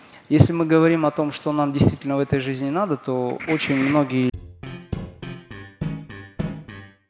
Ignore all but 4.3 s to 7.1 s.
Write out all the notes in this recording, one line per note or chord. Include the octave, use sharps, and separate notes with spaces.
F2
C3 F3
F2
C3 F3
G2
D#3 G#3 C#4
G2
D#3 G#3 C#4
G2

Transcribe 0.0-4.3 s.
Если мы говорим о том, что нам действительно в этой жизни надо, то очень многие